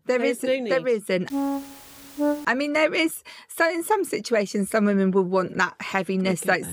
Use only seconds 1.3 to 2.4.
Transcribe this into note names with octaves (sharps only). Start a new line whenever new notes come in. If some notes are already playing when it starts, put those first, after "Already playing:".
C#4
D4